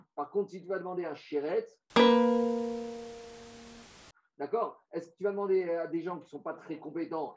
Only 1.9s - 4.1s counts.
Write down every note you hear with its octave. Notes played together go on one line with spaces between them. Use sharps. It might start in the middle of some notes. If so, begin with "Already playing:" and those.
A#3 B4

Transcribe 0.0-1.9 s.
Par contre, si tu vas demander un chéret,